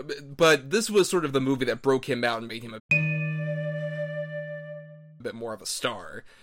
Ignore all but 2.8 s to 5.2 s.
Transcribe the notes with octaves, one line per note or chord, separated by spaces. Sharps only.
D#3 D5 D#7